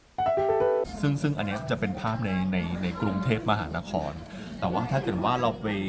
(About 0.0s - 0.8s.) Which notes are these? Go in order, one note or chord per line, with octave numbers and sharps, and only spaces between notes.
F#5
E5
G4
A4
B4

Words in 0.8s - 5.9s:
ซึ่งซึ่งอันเนี้ยจะเป็นภาพในในในกรุงเทพมหานครแต่ว่าถ้าเกิดว่าเราไป